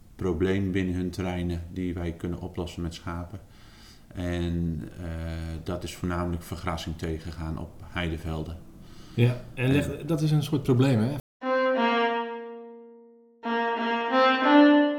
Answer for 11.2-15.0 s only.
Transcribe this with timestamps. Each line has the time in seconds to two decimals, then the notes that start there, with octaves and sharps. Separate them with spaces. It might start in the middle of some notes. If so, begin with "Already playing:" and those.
11.43 C4
11.76 A#3
13.44 A#3
13.77 A#3
14.11 C4
14.44 D4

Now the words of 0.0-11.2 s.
probleem binnen hun terreinen die wij kunnen oplossen met schapen. En dat is voornamelijk vergrassing tegengaan op heidevelden. Ja, en leg- dat is een soort probleem, hè?